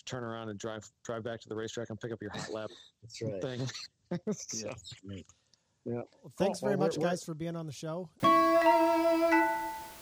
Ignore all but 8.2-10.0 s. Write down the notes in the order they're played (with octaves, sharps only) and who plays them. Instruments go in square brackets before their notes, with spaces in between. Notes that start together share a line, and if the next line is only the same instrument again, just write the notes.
[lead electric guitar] E4 [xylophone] C#6
[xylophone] E5 A#5
A5 F#6 B6